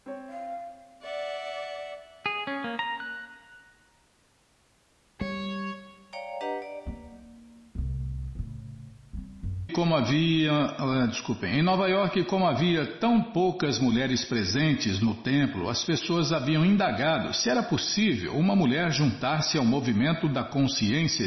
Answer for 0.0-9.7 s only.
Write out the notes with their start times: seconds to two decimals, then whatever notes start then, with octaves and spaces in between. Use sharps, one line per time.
0.06 C4 C#5
0.29 F5
1.01 D5 E5 F#5
2.26 G#4
2.47 C#4
2.64 A#3
2.79 A#5
3.00 F#6
5.21 G3 C#5
6.13 C#5 D5 F5 G5 A#5
6.41 D4 G4 B4 D#5 F#5 A#5
6.62 D5
6.87 A#3 D#4
7.75 C2 A2
8.35 A2 C#3
9.13 G3 C4
9.43 A1 F#2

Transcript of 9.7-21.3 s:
como havia, uh, desculpem, em Nova York, como havia tão poucas mulheres presentes no templo, as pessoas haviam indagado se era possível uma mulher juntar-se ao movimento da consciência